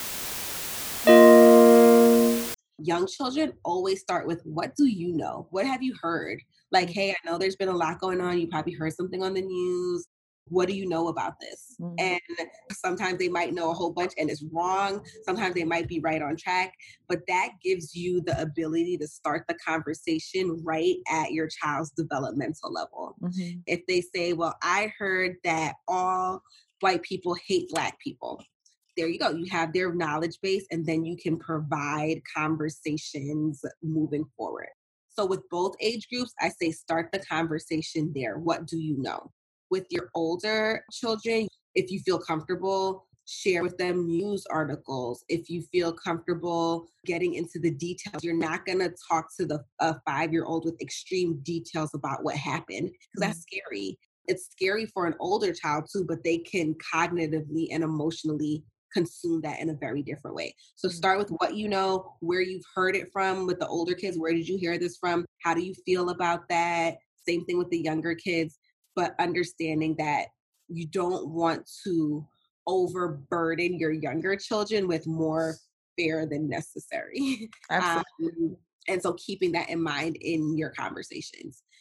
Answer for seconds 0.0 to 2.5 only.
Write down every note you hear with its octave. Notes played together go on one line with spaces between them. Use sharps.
A#3 F4 D#5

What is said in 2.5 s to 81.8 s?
Mm-hmm. Young children always start with, What do you know? What have you heard? Like, mm-hmm. hey, I know there's been a lot going on. You probably heard something on the news what do you know about this? Mm-hmm. And sometimes they might know a whole bunch and it's wrong. Sometimes they might be right on track, but that gives you the ability to start the conversation right at your child's developmental level. Mm-hmm. If they say, Well, I heard that all white people hate black people. There you go. You have their knowledge base, and then you can provide conversations moving forward. So, with both age groups, I say start the conversation there. What do you know? With your older children, if you feel comfortable, share with them news articles. If you feel comfortable getting into the details, you're not going to talk to the a five year old with extreme details about what happened because that's mm-hmm. scary. It's scary for an older child too, but they can cognitively and emotionally consume that in a very different way. So mm-hmm. start with what you know, where you've heard it from with the older kids. Where did you hear this from? How do you feel about that? Same thing with the younger kids but understanding that you don't want to overburden your younger children with more fear than necessary. Absolutely. Um, and so keeping that in mind in your conversations.